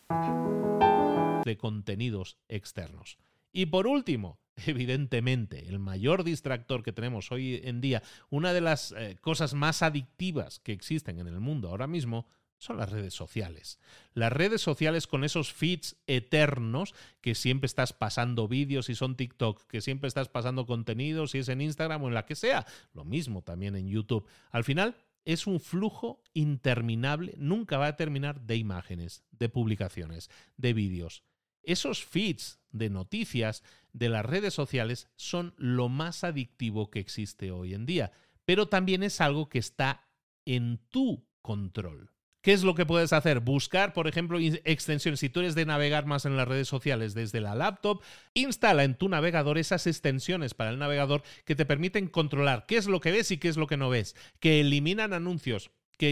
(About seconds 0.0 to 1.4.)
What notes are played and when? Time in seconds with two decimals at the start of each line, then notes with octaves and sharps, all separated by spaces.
0.10 E3
0.28 B3
0.45 G#3
0.63 G#3
0.81 G#3 G5 A5
0.98 D4
1.16 E3